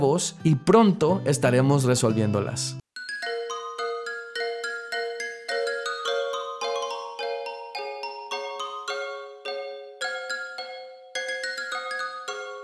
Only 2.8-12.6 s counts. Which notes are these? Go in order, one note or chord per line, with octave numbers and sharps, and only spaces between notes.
F#6
G#6
A#4 F5 F#6 A#6
C6 D#6
A#4 F5 D#6 F#6
F6 G#6
A#4 F5 F#6 A#6
F6 G#6
A#4 F5 F#6 A#6
G#6 C7
A#4 C#5 F5 F#6 A#6
F6 G#6
D#6 F#6
A#4 C#5 F5 C#6 F6
C6 D#6
A#4 C#5 F5 G#5 C6
C#6
C6
A#5
A#4 C#5 F5 G#5
A#5
G#4 C#5 F#5 G#5
A#5
G#4 C#5 F#5 A#5 C#6
C6 D#6
G#4 C#5 F#5 C#6 F6
G#4 C#5 F#5
C5 F#5 F6 G#6
F6 G#6
C5 F#5
C5 F#5 G#6 C7
G#6 C7
F#6 A#6
F6 G#6
C5 F#5 D#6 F#6
G#6
D#6 F#6
G#4 C5 F#5 C#6 F6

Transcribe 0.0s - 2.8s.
voz y pronto estaremos resolviéndolas.